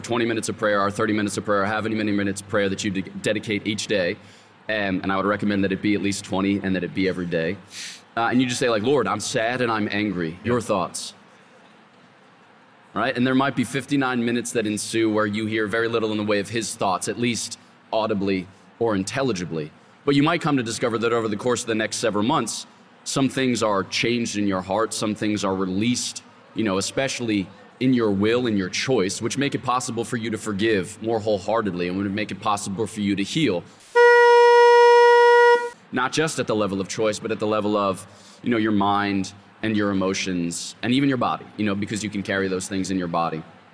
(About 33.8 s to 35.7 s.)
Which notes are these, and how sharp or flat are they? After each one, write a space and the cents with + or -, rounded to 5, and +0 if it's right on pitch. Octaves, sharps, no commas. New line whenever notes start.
A#4 +45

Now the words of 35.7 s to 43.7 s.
not just at the level of choice, but at the level of, you know, your mind and your emotions and even your body, you know, because you can carry those things in your body.